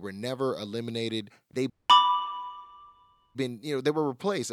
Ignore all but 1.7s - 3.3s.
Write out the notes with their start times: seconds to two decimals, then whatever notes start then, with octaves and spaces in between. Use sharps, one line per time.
1.90 B5 D6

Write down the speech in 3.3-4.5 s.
been, you know, they were replaced